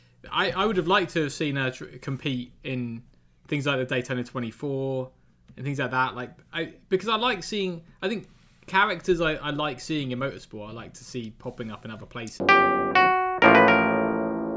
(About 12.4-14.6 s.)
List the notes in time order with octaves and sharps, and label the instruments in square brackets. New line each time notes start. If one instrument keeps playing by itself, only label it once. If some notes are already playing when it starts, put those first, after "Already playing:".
Already playing: [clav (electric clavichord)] G1 F#2
G4
F#4
A1 A2 F3 A#3 A#4
B4
A#4